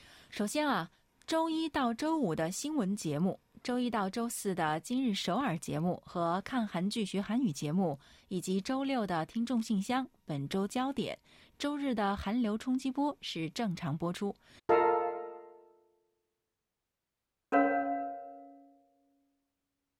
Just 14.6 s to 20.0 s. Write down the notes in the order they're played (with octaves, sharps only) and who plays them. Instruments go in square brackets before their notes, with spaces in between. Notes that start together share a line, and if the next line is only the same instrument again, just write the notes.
[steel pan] F4 A4 A#4 D#5 F5
[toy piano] C#4 A#4 B4 C#5 F5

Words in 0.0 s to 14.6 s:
首先啊，周一到周五的新闻节目。周一到周四的今日首尔节目和看韩剧学韩语节目，以及周六的听众信箱、本周焦点、周日的韩流冲击波是正常播出。